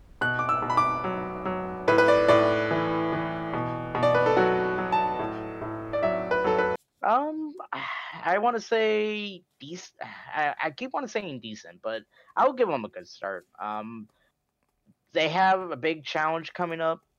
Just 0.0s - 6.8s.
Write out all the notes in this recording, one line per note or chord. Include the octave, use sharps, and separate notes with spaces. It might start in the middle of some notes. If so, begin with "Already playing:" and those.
B2 F#6
D6
E6
B2
B5
D6
F#3
F#3
A2 B4
B4
D5
A2 D5
E3
E3
B2
B2
D5
B4
A4
F#3 F#4
F#3
A5
A2
A2
D5
F#3 E5
B4
F#3 A4
B4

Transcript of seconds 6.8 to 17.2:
Um, I want to say decent. I, I keep on saying decent, but I will give them a good start. Um, they have a big challenge coming up,